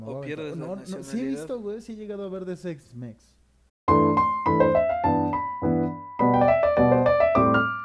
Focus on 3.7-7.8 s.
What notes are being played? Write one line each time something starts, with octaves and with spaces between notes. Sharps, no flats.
G2 E3 A3 C6
C6
G2 E3 A3 B5
C5
E5
F5
G2 E3 B3 A5
B5
G2 E3 B3
B2 G3 B3 B5
G5
D5
E5
D5
B2 G3 B3 D5
C5
D5
E5
A2 G3 C4 D6
F6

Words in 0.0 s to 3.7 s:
me O voy a pierdes la no, no, Sí he visto, güey. Sí he llegado a ver de Sex Mex.